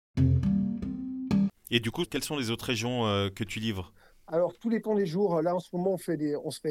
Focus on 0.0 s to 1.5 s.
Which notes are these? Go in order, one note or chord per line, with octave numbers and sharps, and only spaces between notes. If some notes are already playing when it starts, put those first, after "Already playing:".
F2 C3
G3 A#3
C4
G3